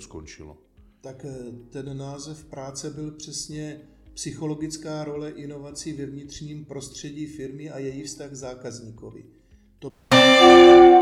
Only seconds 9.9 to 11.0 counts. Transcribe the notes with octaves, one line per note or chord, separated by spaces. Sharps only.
C4 D5
F4 F#5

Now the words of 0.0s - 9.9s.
skončilo? Tak eh, ten název práce byl přesně psychologická role inovací ve vnitřním prostředí firmy a její vztah zákazníkovi. To